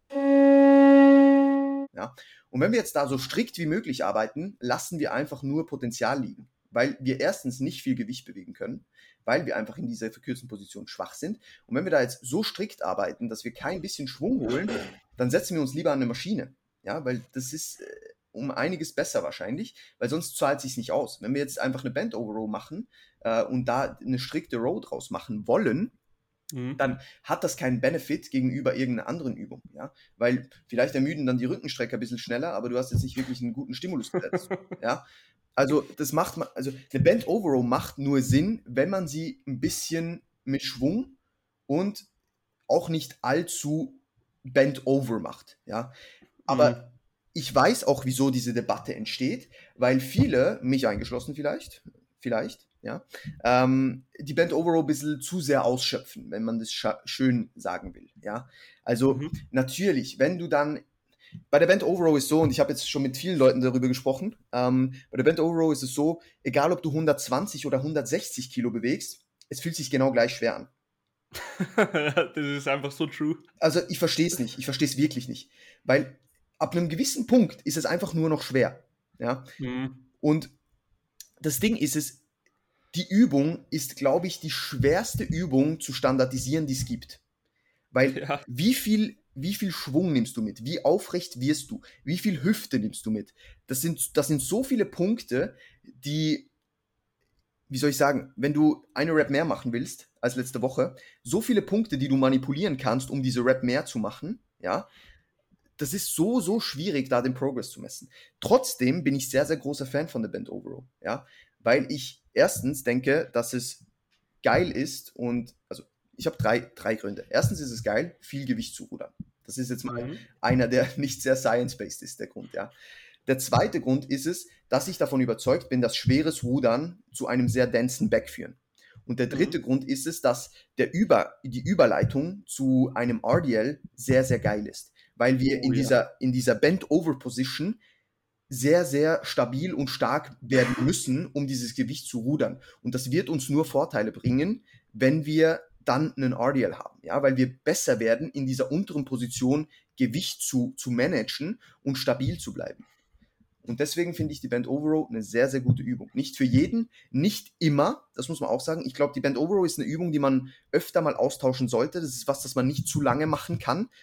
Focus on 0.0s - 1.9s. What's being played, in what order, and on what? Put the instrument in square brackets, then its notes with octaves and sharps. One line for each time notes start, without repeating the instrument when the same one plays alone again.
[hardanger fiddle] C#4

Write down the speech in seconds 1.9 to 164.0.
Ja? Und wenn wir jetzt da so strikt wie möglich arbeiten, lassen wir einfach nur Potenzial liegen, weil wir erstens nicht viel Gewicht bewegen können, weil wir einfach in dieser verkürzten Position schwach sind. Und wenn wir da jetzt so strikt arbeiten, dass wir kein bisschen Schwung holen, dann setzen wir uns lieber an eine Maschine. Ja, weil das ist äh, um einiges besser wahrscheinlich, weil sonst zahlt sich nicht aus. Wenn wir jetzt einfach eine Band Over Row machen äh, und da eine strikte Row draus machen wollen, mhm. dann hat das keinen Benefit gegenüber irgendeiner anderen Übung, ja, weil vielleicht ermüden dann die Rückenstrecker ein bisschen schneller, aber du hast jetzt nicht wirklich einen guten Stimulus gesetzt, ja. Also das macht man, also eine Bend Over macht nur Sinn, wenn man sie ein bisschen mit Schwung und auch nicht allzu Bend Over macht, ja. Aber mhm. ich weiß auch, wieso diese Debatte entsteht, weil viele, mich eingeschlossen vielleicht, vielleicht, ja, ähm, die Band Overall ein bisschen zu sehr ausschöpfen, wenn man das schön sagen will, ja. Also mhm. natürlich, wenn du dann bei der Band Overall ist so, und ich habe jetzt schon mit vielen Leuten darüber gesprochen, ähm, bei der Band Overall ist es so, egal ob du 120 oder 160 Kilo bewegst, es fühlt sich genau gleich schwer an. das ist einfach so true. Also ich verstehe es nicht, ich verstehe es wirklich nicht, weil ab einem gewissen Punkt ist es einfach nur noch schwer, ja. Mhm. Und das Ding ist es, die Übung ist, glaube ich, die schwerste Übung zu standardisieren, die es gibt. Weil ja. wie viel, wie viel Schwung nimmst du mit? Wie aufrecht wirst du? Wie viel Hüfte nimmst du mit? Das sind, das sind so viele Punkte, die, wie soll ich sagen, wenn du eine Rap mehr machen willst als letzte Woche, so viele Punkte, die du manipulieren kannst, um diese Rap mehr zu machen, ja, das ist so, so schwierig, da den Progress zu messen. Trotzdem bin ich sehr, sehr großer Fan von der Band Overall, ja, weil ich erstens denke, dass es geil ist und, also ich habe drei, drei Gründe. Erstens ist es geil, viel Gewicht zu rudern. Das ist jetzt mal mhm. einer, der nicht sehr science-based ist, der Grund, ja. Der zweite Grund ist es, dass ich davon überzeugt bin, dass schweres Rudern zu einem sehr densen Back führen. Und der dritte mhm. Grund ist es, dass der Über, die Überleitung zu einem RDL sehr, sehr geil ist. Weil wir oh, in, ja. dieser, in dieser Bend-Over-Position sehr, sehr stabil und stark werden müssen, um dieses Gewicht zu rudern. Und das wird uns nur Vorteile bringen, wenn wir dann einen RDL haben, ja, weil wir besser werden, in dieser unteren Position Gewicht zu, zu managen und stabil zu bleiben. Und deswegen finde ich die Band Overrow eine sehr, sehr gute Übung. Nicht für jeden, nicht immer, das muss man auch sagen. Ich glaube, die Band Overrow ist eine Übung, die man öfter mal austauschen sollte. Das ist was, das man nicht zu lange machen kann.